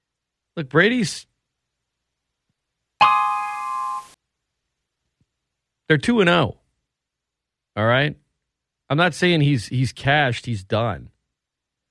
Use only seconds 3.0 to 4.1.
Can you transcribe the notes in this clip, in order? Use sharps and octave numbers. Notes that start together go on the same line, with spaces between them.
G#5 C6 D6 D#6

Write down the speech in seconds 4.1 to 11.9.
they're two and zero. All right, I'm not saying he's he's cashed, he's done.